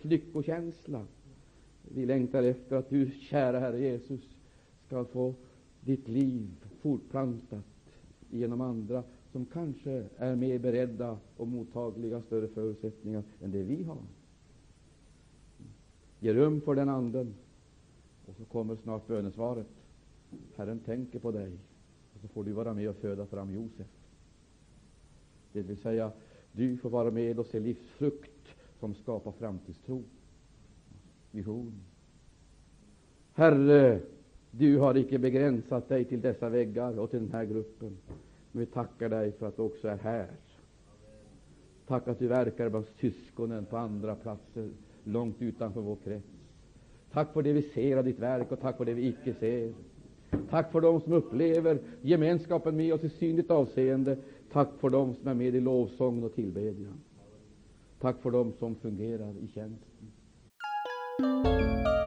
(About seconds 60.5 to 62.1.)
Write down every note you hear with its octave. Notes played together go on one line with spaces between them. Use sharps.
G#5 F6
B4 G#5
C4 D5
G1 E2 A4 C#5 F5 G#6
B1 A3 D7
D#5 D6 F6